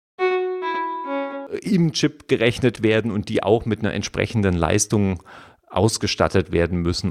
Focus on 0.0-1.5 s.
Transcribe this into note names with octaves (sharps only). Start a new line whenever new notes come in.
F#4
E4
C#4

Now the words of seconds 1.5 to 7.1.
im Chip gerechnet werden und die auch mit einer entsprechenden Leistung ausgestattet werden müssen.